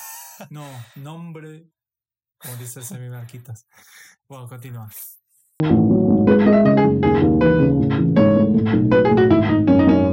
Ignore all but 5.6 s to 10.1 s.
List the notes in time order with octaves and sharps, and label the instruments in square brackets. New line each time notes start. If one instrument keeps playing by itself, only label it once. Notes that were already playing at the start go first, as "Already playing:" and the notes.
Already playing: [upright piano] D#3
A1
F#3
G#2
[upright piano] G#3 [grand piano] B4
[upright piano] G#3 [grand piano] D#5
[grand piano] E5
[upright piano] C#3 [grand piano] D#5
[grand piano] G#4
[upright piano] F#1
[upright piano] D#2 [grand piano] G#4
[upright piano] D#2
[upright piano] E3 [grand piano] B4
[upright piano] C#3
A1
E3
[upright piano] G#2 [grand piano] C#5
[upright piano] A3
A2
B1
[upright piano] F#3 [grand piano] B4
[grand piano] G#4
[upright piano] A2
[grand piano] F#4
[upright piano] G#1 [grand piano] E4
[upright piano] G#1 [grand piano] D#4
[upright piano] F#2 [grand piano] C#4
[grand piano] D#4
[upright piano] F#2 [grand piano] C#4